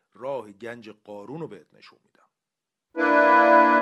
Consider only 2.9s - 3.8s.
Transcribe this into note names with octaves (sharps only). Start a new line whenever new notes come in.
A#3 D4 E4 B4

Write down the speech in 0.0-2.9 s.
راه گنج قارون رو بهت نشون میدم.